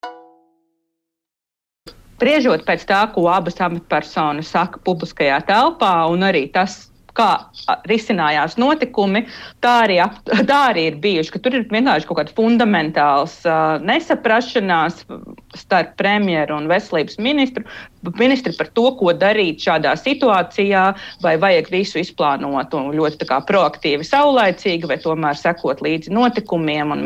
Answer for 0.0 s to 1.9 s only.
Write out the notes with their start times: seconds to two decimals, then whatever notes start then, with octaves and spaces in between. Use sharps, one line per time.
0.03 E3 F#5 B5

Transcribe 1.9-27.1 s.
Spriežot pēc tā, ko abas amatpersonas saka publiskajā telpā, un arī tas, kā risinājās notikumi, tā arī, ap, tā arī ir bijuši, ka tur ir vienkārši kaut kāds fundamentāls uh, nesaprašanās starp premjeru un veselības ministru, ministri par to, ko darīt šādā situācijā, vai vajag visu izplānot un ļoti kā, proaktīvi, saulaicīgi, vai tomēr sekot līdzi notikumiem un